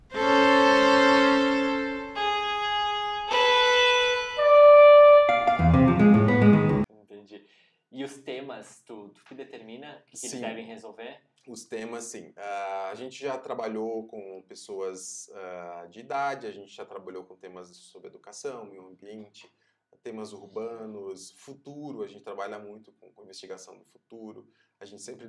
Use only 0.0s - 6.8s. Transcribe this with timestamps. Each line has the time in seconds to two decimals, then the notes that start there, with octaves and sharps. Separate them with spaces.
0.14 C#4 A4 C5
2.16 G#4
3.28 A4 B4
4.39 D5
5.29 F5
5.47 F5
5.59 E2
5.74 C3
5.88 F3
5.99 G#3
6.14 A2
6.28 B3
6.42 G#3
6.53 D#3
6.69 C#2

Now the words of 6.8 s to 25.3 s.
Entendi. E os temas, tu, tu que determina que, que eles devem resolver? Os temas, sim. Uh, a gente já trabalhou com pessoas uh, de idade, a gente já trabalhou com temas sobre educação, meio ambiente, temas urbanos, futuro, a gente trabalha muito com, com investigação do futuro, a gente sempre